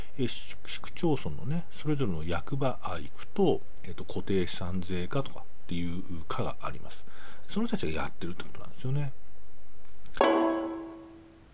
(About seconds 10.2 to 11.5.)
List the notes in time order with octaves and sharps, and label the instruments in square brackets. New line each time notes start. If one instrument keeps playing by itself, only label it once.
[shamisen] E4 C#5